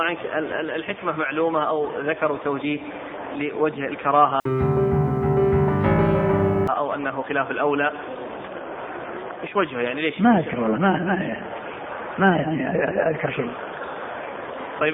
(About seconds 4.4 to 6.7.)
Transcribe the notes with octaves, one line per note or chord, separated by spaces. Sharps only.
C3
D2
G3
D2
C3
D2
G3
D2
G2
A1
G3
A1
G2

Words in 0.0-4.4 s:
عنك. الحكمة معلومة أو ذكروا توجيه لوجه الكراهة